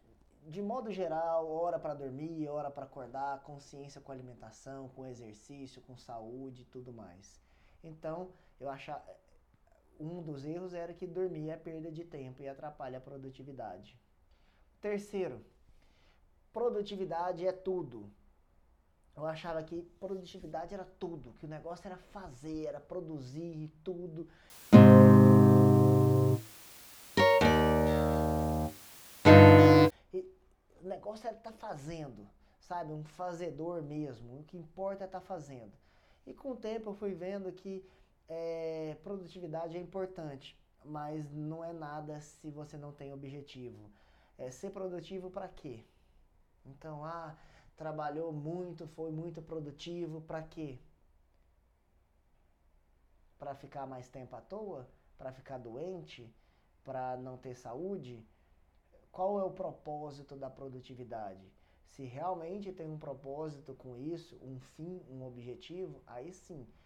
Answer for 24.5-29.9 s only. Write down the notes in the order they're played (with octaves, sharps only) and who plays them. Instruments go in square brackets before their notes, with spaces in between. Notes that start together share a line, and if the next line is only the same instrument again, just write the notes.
[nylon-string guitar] G#2 C3
A#4 C#5
D#2 D5
G2 D3 D#4 F4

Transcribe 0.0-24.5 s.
de modo geral, hora para dormir, hora para acordar, consciência com alimentação, com exercício, com saúde e tudo mais. Então, eu achava um dos erros era que dormir é perda de tempo e atrapalha a produtividade. Terceiro, produtividade é tudo. Eu achava que produtividade era tudo, que o negócio era fazer, era produzir tudo.